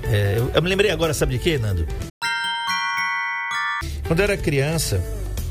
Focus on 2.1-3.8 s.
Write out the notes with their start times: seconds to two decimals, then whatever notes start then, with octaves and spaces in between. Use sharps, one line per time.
2.22 A#5 F6 G6 A#6 C7 G7
2.44 G7
2.67 C#6 F#6 B6 D7
2.97 B6 C#7
3.51 D6 F6 A6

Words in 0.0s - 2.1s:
É, eu, eu me lembrei agora, sabe de quê, Nando?